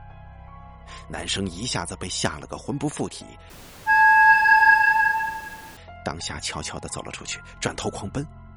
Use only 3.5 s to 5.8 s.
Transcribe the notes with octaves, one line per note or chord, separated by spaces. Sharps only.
A5 G#6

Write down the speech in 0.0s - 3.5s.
男生一下子被吓了个魂不附体，